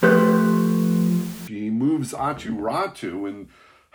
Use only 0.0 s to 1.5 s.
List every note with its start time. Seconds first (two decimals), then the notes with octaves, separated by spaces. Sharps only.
0.03 F3 A3 G4 B4 C5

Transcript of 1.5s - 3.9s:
He moves Aatu Räty, and